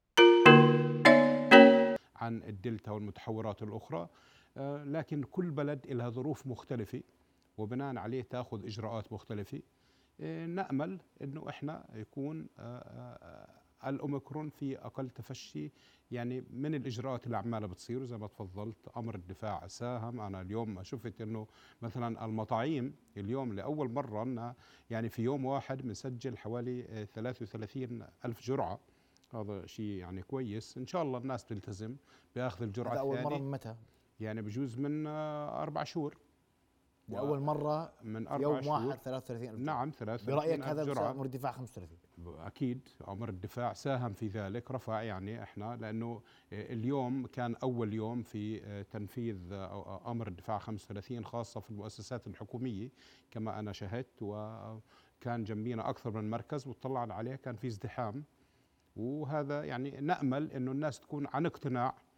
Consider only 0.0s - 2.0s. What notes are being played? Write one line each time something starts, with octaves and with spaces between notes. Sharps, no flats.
F4 A#4 A#5
D3 A#3 D#4 F#4 A#4
B3 D#4 C#5 D5 E5
A#3 C#4 F#4 A#4 C#5 G5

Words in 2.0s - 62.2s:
عن الدلتا والمتحورات الأخرى. آه، لكن كل بلد لها ظروف مختلفة وبناء عليه تأخذ إجراءات مختلفة. آه، نأمل أنه إحنا يكون الأوميكرون في أقل تفشي. يعني من الإجراءات اللي عمالة بتصير زي ما تفضلت أمر الدفاع ساهم. أنا اليوم شفت إنه مثلا المطاعيم اليوم لأول مرة يعني في يوم واحد بنسجل حوالي 33 ألف جرعة. هذا شيء يعني كويس. إن شاء الله الناس تلتزم بأخذ الجرعة الثانية أول مرة من متى؟ يعني بجوز من أربع شهور. لأول مرة من أربع يوم شهور. واحد 33 ألف. نعم 33 برأيك هذا أمر الدفاع 35 أكيد أمر الدفاع ساهم في ذلك رفع يعني إحنا لأنه اليوم كان أول يوم في تنفيذ أمر الدفاع 35 خاصة في المؤسسات الحكومية كما أنا شهدت وكان جنبينا أكثر من مركز وطلعنا عليه كان في ازدحام. وهذا يعني نأمل أنه الناس تكون عن اقتناع